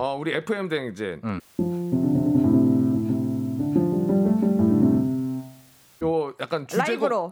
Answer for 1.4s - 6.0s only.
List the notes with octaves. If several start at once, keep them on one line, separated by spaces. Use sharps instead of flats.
F3
C3
D3
C3
D3
C3
A2
C3
A2
C3
D3
F3
G3
G3
A3
G3
A2
D3
C3